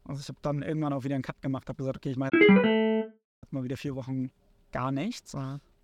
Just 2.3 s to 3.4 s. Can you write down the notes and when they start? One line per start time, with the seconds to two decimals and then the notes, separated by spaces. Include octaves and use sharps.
2.33 E4
2.41 G#4
2.49 G3
2.56 B4
2.64 A3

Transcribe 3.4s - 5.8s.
jetzt mal wieder vier Wochen gar nichts.